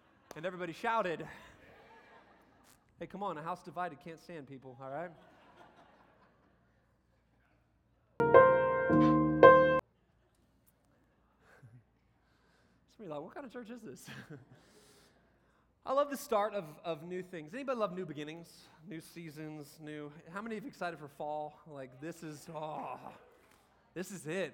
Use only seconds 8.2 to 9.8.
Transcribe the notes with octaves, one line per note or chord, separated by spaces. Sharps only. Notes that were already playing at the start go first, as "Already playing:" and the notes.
Already playing: D#2 C#3 F3 A#4
C5
D#2 D#3
C5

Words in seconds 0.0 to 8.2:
And everybody shouted. Hey, come on, a house divided can't stand people, all right?